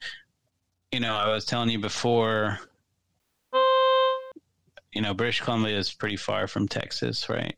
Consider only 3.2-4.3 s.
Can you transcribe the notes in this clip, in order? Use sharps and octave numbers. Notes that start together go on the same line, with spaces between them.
C5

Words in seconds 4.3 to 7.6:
you know, British Columbia is pretty far from Texas, right?